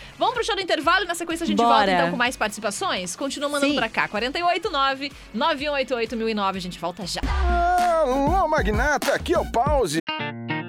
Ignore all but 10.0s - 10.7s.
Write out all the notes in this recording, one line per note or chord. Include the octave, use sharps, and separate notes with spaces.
D#4
A#2 D3 D4
D#3 F3 D#4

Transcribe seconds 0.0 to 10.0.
Vamos pro show do intervalo e na sequência a gente Bora. volta então com mais participações? Continua mandando Sim. pra cá. 489 9188 1009. A gente volta já. Alô, magnata, aqui é o Pause.